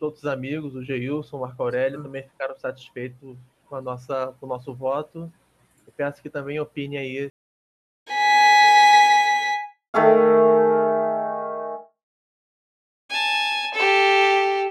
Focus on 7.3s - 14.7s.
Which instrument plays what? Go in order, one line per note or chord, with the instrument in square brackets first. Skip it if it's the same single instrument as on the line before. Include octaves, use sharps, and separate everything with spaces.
[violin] G#5 B6
[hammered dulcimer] D#3 A3 G#4 F5
[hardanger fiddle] G#5 A5
G4 A4